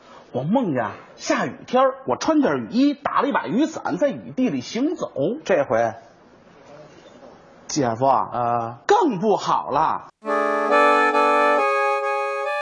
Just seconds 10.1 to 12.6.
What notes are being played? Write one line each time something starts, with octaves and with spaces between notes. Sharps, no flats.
A3 D4 G#4
B3 D4 A4 D5 G#5
B3 D4 A4 D5 G#5
G#4 C#5 G#5
G#4 C#5 G#5
D5 G#5